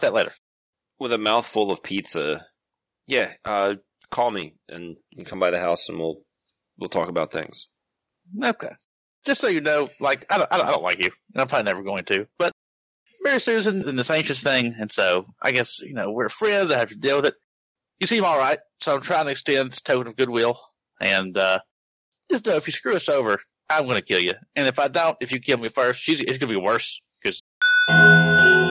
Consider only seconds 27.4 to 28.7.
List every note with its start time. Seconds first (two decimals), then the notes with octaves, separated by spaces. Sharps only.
27.62 F#6
27.88 E2 G#2 C6
28.38 B2 F3